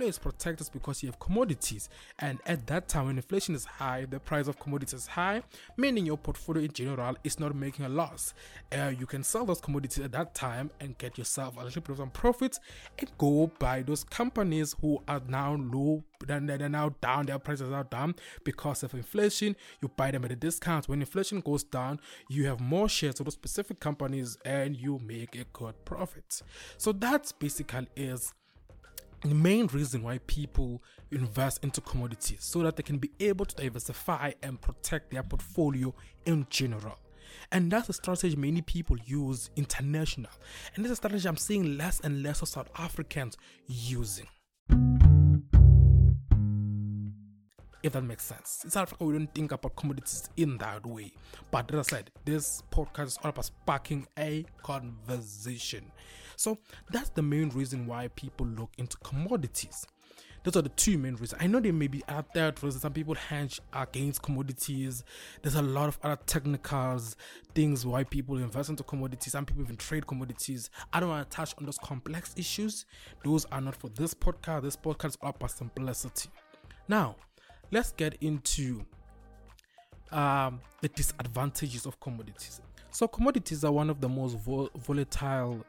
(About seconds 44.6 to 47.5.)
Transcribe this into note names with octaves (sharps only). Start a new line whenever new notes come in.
C2 B3
F2 D3
C2 F#2
G#2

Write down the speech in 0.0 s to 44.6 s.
is protected because you have commodities. And at that time, when inflation is high, the price of commodities is high, meaning your portfolio in general is not making a loss. Uh, you can sell those commodities at that time and get yourself a little bit of some profits and go buy those companies who are now low they're now down, their prices are down because of inflation. You buy them at a discount. When inflation goes down, you have more shares of those specific companies and you make a good profit. So that's basically is the main reason why people invest into commodities so that they can be able to diversify and protect their portfolio in general. And that's a strategy many people use international. And is a strategy I'm seeing less and less of South Africans using.